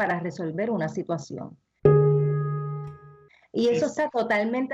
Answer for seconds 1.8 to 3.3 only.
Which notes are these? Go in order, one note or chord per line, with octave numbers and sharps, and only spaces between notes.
D3 G#4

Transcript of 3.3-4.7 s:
Y eso está totalmente